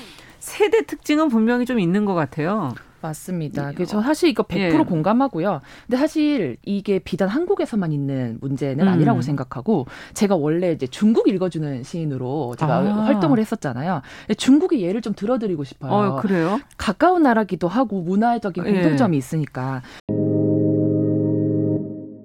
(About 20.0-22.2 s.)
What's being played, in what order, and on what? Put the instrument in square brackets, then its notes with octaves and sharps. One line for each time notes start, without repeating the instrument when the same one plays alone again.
[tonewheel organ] A2 D#3 G3 G#3 C4 D#4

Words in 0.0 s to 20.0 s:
세대 특징은 분명히 좀 있는 것 같아요. 맞습니다. 그래서 사실 이거 100% 예. 공감하고요. 근데 사실 이게 비단 한국에서만 있는 문제는 음. 아니라고 생각하고 제가 원래 이제 중국 읽어주는 시인으로 제가 아. 활동을 했었잖아요. 중국의 예를 좀 들어드리고 싶어요. 어, 그래요? 가까운 나라기도 하고 문화적인 예. 공통점이 예. 있으니까